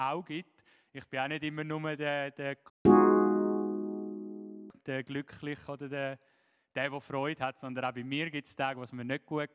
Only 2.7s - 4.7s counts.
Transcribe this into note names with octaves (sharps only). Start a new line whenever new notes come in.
G#3 B3 D#4 F4 F#4 G#4